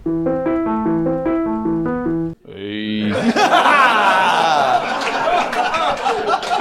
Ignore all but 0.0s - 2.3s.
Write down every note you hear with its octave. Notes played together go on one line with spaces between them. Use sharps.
E3
C4
E4
A3
E3
C4
E4
A3
E3
B3
E3